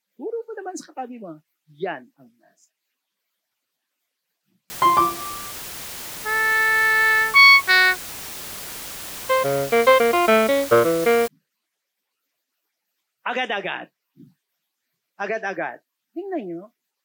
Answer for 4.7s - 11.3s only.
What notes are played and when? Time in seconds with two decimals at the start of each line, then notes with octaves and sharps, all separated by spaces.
4.82 C6
4.97 D6
6.26 A4
7.34 C#6
7.68 F#4
9.29 C5
9.44 C#3
9.72 A#3
9.87 C5
10.00 A#3
10.13 F4
10.28 A3
10.49 C#4
10.71 A#2
10.84 E3
11.06 A#3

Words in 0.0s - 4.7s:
Puro mo naman sa katabi mo, yan ang nasa